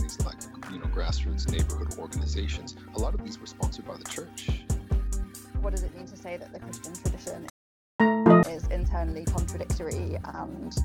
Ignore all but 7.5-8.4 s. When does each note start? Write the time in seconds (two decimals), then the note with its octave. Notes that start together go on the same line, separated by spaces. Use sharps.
8.00 A3 A#5
8.26 F3 A3 D#5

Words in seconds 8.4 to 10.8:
is internally contradictory and